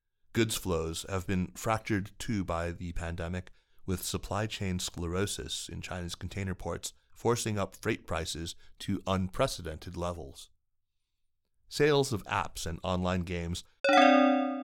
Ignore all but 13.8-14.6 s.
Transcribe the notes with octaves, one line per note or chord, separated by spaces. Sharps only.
C4 D4 C#5 D5 F#5